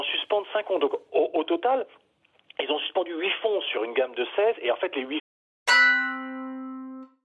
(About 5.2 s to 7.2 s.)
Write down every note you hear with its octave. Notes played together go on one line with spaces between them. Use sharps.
C4 B5 F#6